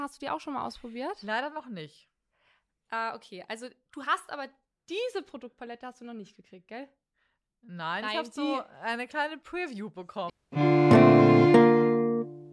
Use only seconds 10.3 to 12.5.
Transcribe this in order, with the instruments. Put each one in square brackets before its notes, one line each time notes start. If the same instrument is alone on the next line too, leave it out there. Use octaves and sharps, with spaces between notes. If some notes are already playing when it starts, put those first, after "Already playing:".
[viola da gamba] D3 F4
[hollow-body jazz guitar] A#2 A3 C4
A#3